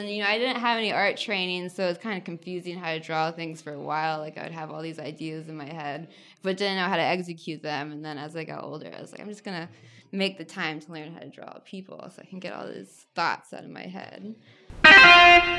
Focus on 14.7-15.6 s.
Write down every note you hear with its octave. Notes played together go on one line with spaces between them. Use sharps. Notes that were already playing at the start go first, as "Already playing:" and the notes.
D#4
G4
C5
F4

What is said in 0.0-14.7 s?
And, you know, I didn't have any art training, so it was kind of confusing how to draw things for a while. Like I would have all these ideas ideas in my head, but didn't know how to execute them. And then as I got older, I was like, I'm just gonna make the time to learn how to draw people so I can get all these thoughts out of my head.